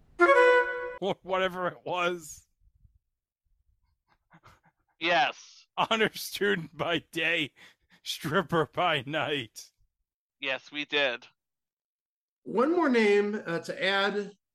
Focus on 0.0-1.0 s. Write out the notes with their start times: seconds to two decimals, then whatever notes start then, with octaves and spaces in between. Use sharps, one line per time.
0.19 F4
0.27 C#5
0.34 B4